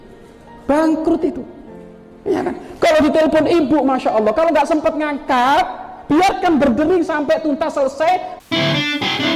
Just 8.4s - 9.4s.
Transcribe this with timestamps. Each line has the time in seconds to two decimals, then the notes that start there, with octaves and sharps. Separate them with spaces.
8.52 D2 E4
8.74 D4
9.02 F#4 G#4
9.20 D4 E4